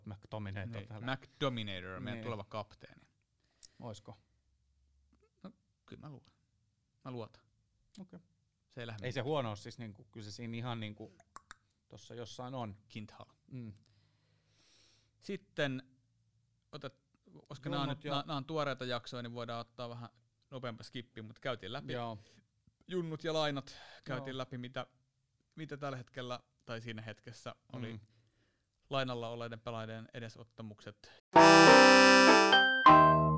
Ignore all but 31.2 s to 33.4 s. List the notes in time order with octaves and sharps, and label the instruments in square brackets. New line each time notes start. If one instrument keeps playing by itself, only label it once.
[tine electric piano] E3 [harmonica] G3 [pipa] E4 A#5
[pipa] E3 D4 A#4 [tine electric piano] C4
[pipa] E4 A4 A5
[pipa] C4 [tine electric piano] G6
[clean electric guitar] D#2 C6 [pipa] D#4 G4 E5